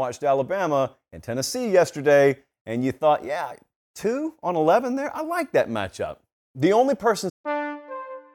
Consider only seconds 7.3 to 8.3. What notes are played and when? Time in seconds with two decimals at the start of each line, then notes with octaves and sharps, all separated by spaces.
7.45 D4
7.88 C5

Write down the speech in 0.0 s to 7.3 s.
watched Alabama and Tennessee yesterday and you thought, yeah, two on 11 there, I like that matchup. The only person